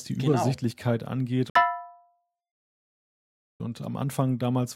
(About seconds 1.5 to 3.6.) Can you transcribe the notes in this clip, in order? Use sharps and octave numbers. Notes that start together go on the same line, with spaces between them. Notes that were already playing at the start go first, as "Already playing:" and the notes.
F5 B5 E6 A6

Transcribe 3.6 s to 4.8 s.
Und am Anfang damals